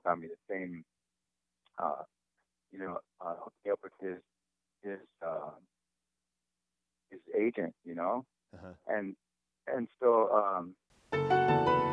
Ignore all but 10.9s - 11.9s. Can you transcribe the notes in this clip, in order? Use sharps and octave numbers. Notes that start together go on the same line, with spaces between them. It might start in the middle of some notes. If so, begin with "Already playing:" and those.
F#1 A4 A5
F#4 F#5
E2 E3 A4 A5
B4 B5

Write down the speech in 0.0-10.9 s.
got me the same, uh, you know, uh, hooked me up with his his uh, his agent, you know, Uh-huh. and and so um,